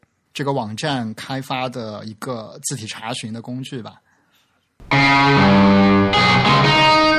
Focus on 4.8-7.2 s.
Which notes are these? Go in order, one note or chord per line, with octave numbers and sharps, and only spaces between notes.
C#3
G2
B1 G#4
C#2 G#3
D#4